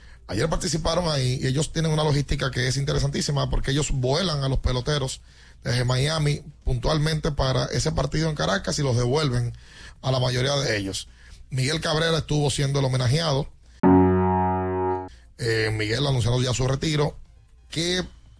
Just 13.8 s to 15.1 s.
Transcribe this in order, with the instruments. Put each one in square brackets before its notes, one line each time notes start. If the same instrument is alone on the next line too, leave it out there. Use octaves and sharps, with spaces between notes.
[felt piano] F#2